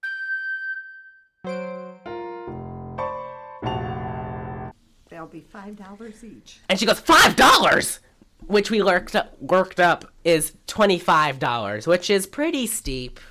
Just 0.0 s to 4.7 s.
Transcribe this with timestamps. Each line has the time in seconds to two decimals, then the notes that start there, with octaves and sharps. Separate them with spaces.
0.03 G6
1.44 F#3 C5 D7
2.06 F4 A#4
2.47 F1
2.98 C5 D5 A5 B5 C#6
3.62 F1 A#1 F#4 F5 A5 F7